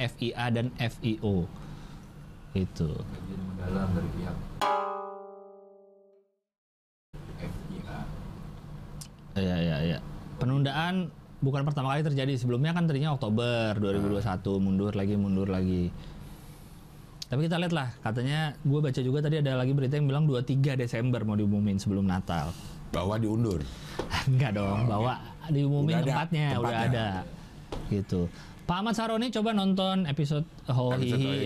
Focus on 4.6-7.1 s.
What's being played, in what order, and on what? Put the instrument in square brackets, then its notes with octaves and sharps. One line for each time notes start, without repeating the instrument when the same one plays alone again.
[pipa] G3 G#3